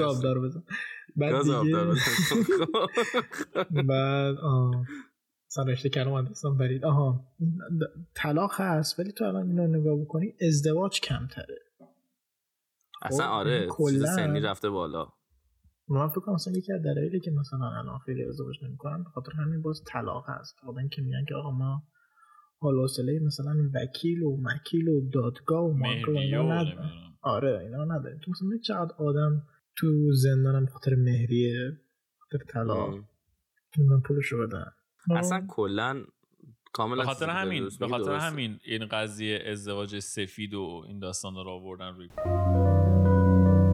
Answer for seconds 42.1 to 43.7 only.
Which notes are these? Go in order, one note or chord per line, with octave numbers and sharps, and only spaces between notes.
D#5
F#2 F4 F5
F#2
B4
D#3 D5
F#3
F#2 B4
F#2
D#3 D5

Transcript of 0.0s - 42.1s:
آب داره بزن. بعد داره بعد سرشته کلام دستان برید. آها. طلاق هست ولی تو الان اینو نگاه بکنی ازدواج کمتره. اصلا خب، آره چیز سنی رفته بالا. من فکر کنم مثلا یکی از دلایلی که مثلا الان خیلی ازدواج نمی‌کنن به خاطر همین باز طلاق هست. آدم که میگن که آقا ما حال مثلا وکیل و مکیل و دادگاه و مانکو آره اینا نداریم. تو مثلا چقدر آدم تو زندانم خاطر مهریه خاطر طلا من پولش رو بدن. اصلا کلا کاملا به خاطر همین به خاطر همین این قضیه ازدواج سفید و این داستان رو آوردن روی